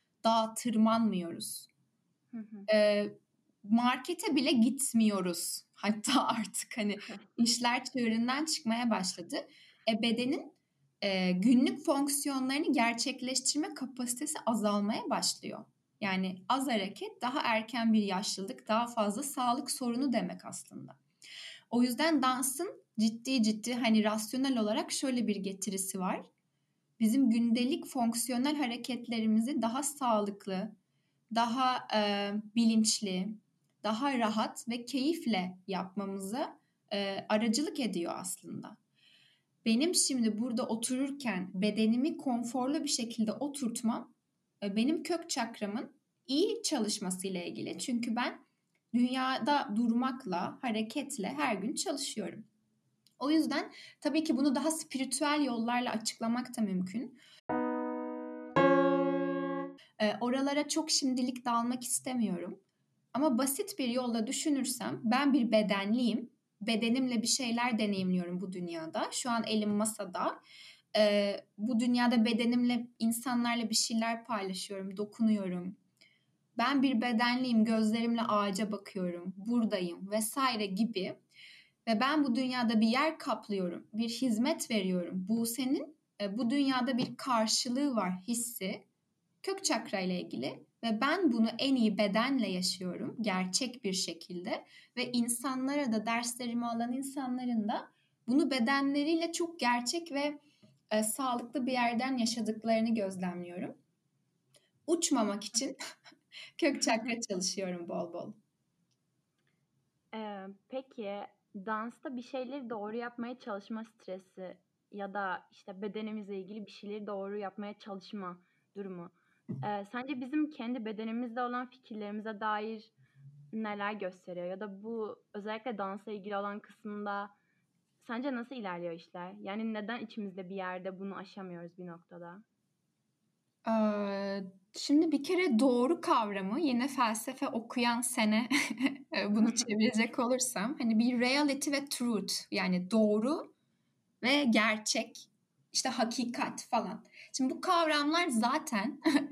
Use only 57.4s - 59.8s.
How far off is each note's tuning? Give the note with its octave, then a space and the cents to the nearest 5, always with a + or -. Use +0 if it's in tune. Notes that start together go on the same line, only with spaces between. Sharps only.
B3 +0 D#4 +0
F3 +0 C#4 +0 C#5 -45